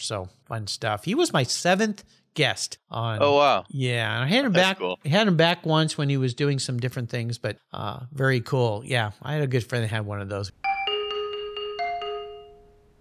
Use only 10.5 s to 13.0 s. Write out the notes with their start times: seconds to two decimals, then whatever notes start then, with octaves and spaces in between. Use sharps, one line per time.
10.64 G5
10.87 G#4
11.11 G#4
11.33 G#4
11.56 G#4
11.79 F5
12.02 G#4